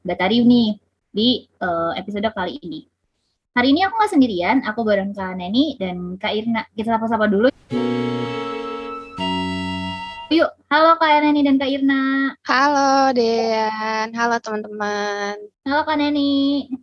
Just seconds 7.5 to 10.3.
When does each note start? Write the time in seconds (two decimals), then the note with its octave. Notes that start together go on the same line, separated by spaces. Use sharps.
7.71 B2 A#3 C#4 A4
8.26 E6
9.18 F#2 E5 A#5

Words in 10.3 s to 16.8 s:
yuk. Halo Kak Neni dan Kak Irna. Halo Dean, halo teman-teman. Halo Kak Neni.